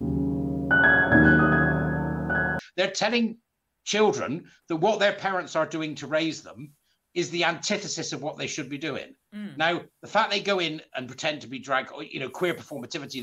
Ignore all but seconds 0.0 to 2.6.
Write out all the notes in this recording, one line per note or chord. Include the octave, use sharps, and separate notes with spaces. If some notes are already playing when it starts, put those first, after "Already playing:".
Already playing: D#2 C#3 F#3
F#6
G#6
D#2 D#3 F#3 G#6
F#6
D#6
G#6
F#6
G#6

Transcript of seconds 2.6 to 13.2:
They're telling children that what their parents are doing to raise them is the antithesis of what they should be doing. Mm. Now, the fact they go in and pretend to be drag, you know, queer performativity,